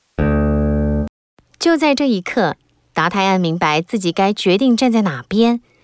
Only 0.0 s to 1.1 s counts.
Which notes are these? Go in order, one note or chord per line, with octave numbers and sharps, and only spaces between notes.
D2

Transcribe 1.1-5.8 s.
就在这一刻，达泰安明白自己该决定站在哪边。